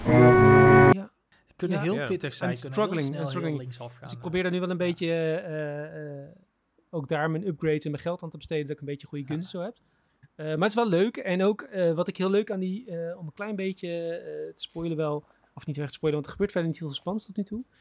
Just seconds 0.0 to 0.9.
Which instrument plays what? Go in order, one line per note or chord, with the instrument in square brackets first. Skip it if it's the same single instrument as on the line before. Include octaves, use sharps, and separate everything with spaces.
[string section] B2 D#3
[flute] F#4
[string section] A2 C#3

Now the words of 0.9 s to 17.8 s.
Ja, kunnen heel pittig zijn. struggling, heel struggling. Dus ik probeer daar nu wel een beetje uh, uh, ook daar mijn upgrades en mijn geld aan te besteden, dat ik een beetje goede gunsten zo heb. Uh, maar het is wel leuk. En ook wat ik heel leuk aan die, om een klein beetje te spoilen wel, of niet echt te spoilen, want er gebeurt verder niet heel spannend tot nu toe.